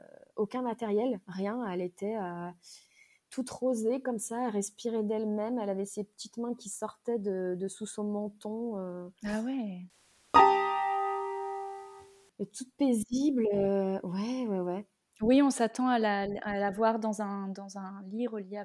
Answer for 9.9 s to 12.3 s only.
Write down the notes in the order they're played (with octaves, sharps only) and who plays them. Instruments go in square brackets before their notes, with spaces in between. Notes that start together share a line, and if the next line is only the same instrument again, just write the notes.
[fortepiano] G4 A5 A#5 D#6